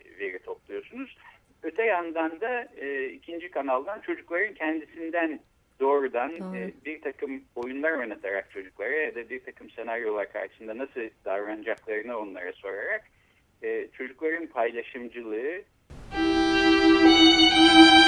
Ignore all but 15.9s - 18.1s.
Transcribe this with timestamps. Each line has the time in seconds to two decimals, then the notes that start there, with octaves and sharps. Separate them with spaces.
16.13 E4 G4
17.07 F#5
17.53 E4 G5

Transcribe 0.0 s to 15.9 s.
veri topluyorsunuz. Öte yandan da e, ikinci kanaldan çocukların kendisinden doğrudan Doğru. e, bir takım oyunlar oynatarak çocuklara ya da bir takım senaryolar karşısında nasıl davranacaklarını onlara sorarak e, çocukların paylaşımcılığı